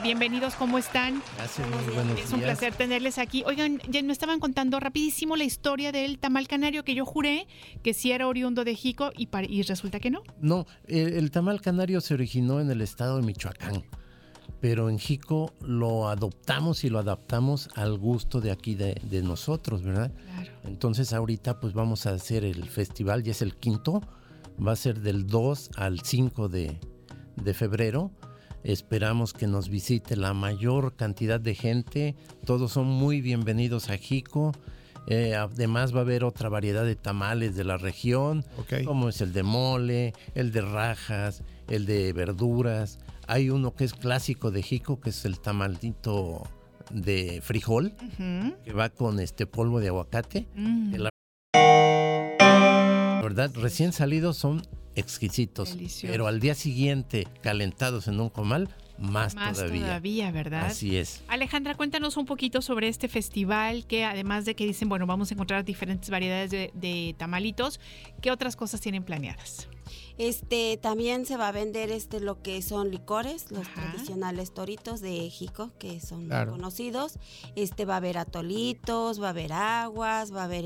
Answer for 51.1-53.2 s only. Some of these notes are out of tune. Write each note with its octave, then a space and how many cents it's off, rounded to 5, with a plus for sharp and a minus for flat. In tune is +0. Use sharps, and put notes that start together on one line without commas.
D#3 +0 F#5 -20
G3 +0 C4 +0 D5 +25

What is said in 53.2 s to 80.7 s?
verdad, recién salidos son exquisitos. Delicioso. Pero al día siguiente, calentados en un comal, más, Más todavía. todavía, ¿verdad? Así es. Alejandra, cuéntanos un poquito sobre este festival que además de que dicen, bueno, vamos a encontrar diferentes variedades de, de tamalitos, ¿qué otras cosas tienen planeadas? Este también se va a vender este lo que son licores, los Ajá. tradicionales toritos de Jico, que son Claro. muy conocidos. Este va a haber atolitos, va a haber aguas, va a haber